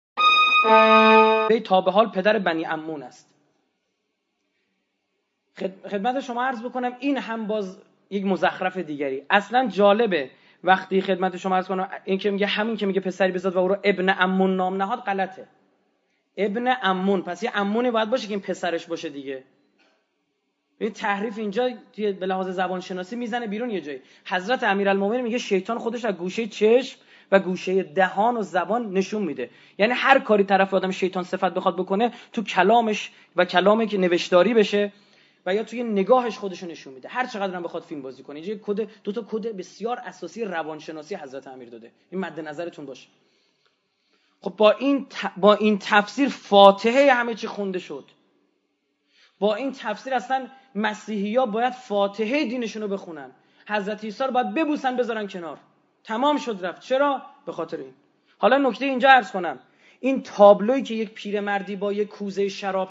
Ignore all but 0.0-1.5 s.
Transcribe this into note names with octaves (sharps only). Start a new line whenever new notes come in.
D#6
A3 D#6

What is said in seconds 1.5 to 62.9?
وی تا به حال پدر بنی امون است. خدمت شما عرض بکنم این هم باز یک مزخرف دیگری. اصلا جالبه وقتی خدمت شما عرض کنم این که میگه همین که میگه پسری بزاد و او را ابن امون نام نهاد غلطه. ابن امون پس یه امونی باید باشه که این پسرش باشه دیگه. این تحریف اینجا به لحاظ زبان شناسی می‌زنه بیرون یه جایی. حضرت امیرالمومنین میگه شیطان خودش از گوشه چشم و گوشه دهان و زبان نشون میده. یعنی هر کاری طرف آدم شیطان صفت بخواد بکنه تو کلامش و کلامی که نوشتاری بشه و یا توی نگاهش خودشو نشون میده. هر چقدر هم بخواد فیلم بازی کنه اینجا کد دو تا کد بسیار اساسی روانشناسی حضرت امیر داده. این مد نظرتون باشه. خب با این با این تفسیر فاتحه همه چی خونده شد. با این تفسیر اصلا مسیحی ها باید فاتحه دینشون رو بخونن. حضرت عیسی رو باید ببوسن بذارن کنار. تمام شد رفت. چرا؟ به خاطر این. حالا نکته اینجا عرض کنم. این تابلویی که یک پیرمردی با یک کوزه شراب